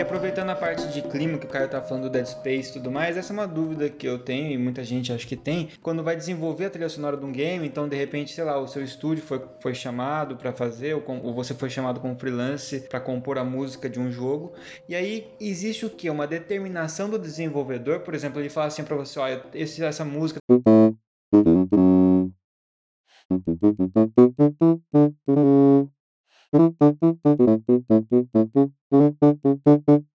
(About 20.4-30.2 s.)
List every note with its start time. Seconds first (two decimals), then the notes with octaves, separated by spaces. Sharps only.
20.49 B2
20.66 A2
21.33 G#2
21.46 E2
21.55 F#2
21.72 G#2
21.76 F#2
23.30 F#2
23.47 E2
23.63 G#2
23.79 F#2
23.96 A2
24.17 B2
24.39 D3
24.61 E3
24.94 D3
25.28 C#3
25.36 D3
25.43 C#3
26.54 D3
26.58 E3
26.81 D3
27.02 E3
27.25 D3
27.39 B2
27.47 A2
27.68 B2
27.90 A2
28.12 B2
28.34 A2
28.56 C#3
28.92 C#3
29.00 D3
29.22 D3
29.44 C#3
29.66 D3
29.88 D3